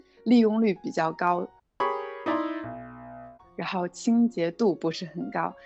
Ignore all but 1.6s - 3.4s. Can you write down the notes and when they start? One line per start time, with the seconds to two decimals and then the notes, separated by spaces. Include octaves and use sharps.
1.80 G4 G#4 A#4 C#5 B5 C#6
2.26 D#4 E4 D5 E5 A#5 C6
2.63 B1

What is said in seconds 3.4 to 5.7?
然后清洁度不是很高。